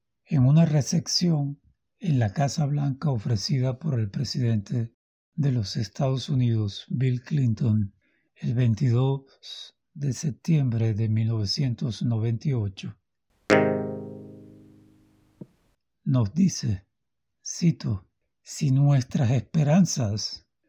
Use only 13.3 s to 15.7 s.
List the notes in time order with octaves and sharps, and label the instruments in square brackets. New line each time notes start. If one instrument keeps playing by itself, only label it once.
[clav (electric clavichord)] G#2 C3 D#3